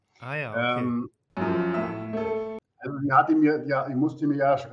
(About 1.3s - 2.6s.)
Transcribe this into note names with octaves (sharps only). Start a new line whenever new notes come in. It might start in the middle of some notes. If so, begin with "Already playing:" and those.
F#2 F3
A2 E5
A3 A4